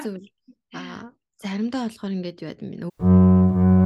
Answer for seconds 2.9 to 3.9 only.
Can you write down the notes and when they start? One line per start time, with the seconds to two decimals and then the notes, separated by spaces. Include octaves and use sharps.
3.02 F#2
3.55 F#2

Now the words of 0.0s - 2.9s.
Зүйл. Аа заримдаа болохоор ингэж юм байна.